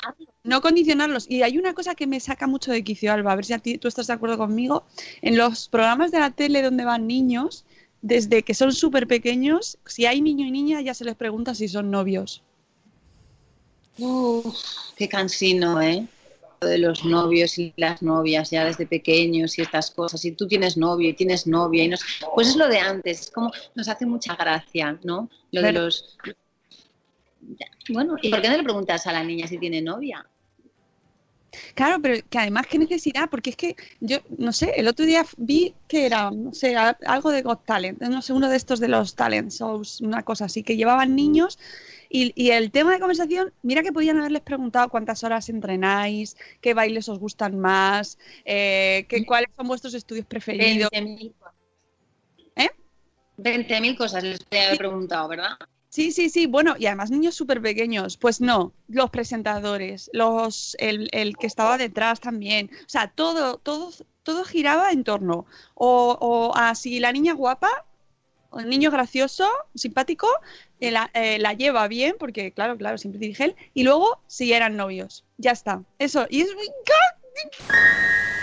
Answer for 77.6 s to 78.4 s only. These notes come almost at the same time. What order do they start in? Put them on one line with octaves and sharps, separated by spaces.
G#6 A#6 B6